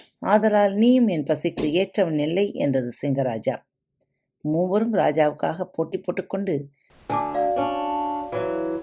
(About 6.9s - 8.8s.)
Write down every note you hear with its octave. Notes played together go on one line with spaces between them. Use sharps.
D2 D3 G#5 A5 D6
F#4 D5 F5
C#4 D4
E3 F#3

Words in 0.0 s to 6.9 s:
ஆதலால் நீயும் என் பசிக்கு ஏற்றவன் இல்லை என்றது சிங்கராஜா. மூவரும் ராஜாவுக்காக போட்டி போட்டுக்கொண்டு